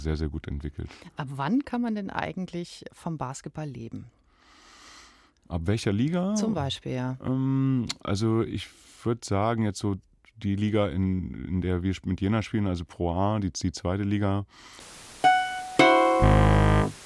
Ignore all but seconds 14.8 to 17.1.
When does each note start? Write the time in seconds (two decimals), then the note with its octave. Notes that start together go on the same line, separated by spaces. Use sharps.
15.24 F#5
15.79 E4 F#4 C5
16.22 G#1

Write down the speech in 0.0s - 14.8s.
sehr, sehr gut entwickelt. Ab wann kann man denn eigentlich vom Basketball leben? Ab welcher Liga? Zum Beispiel, ja. Ähm, also ich würde sagen, jetzt so die Liga, in, in der wir mit Jena spielen, also Pro A, die, die zweite Liga,